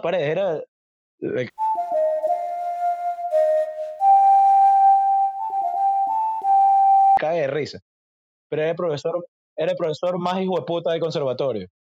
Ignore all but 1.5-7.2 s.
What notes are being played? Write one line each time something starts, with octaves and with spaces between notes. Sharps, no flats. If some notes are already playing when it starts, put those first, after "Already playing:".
A5
F5
D#5
D#5
F5
D#5
G5
A5
G5
F5
G5
A5
G5